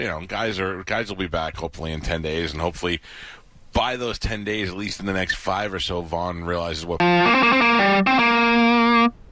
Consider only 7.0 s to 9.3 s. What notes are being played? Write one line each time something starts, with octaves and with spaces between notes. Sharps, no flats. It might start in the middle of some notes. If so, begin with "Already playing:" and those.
Already playing: F3
A#3
C4
A#3
C4
A#3
G3
C4
A#3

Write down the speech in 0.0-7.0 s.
you know guys are guys will be back hopefully in ten days, and hopefully. By those ten days, at least in the next five or so, Vaughn realizes what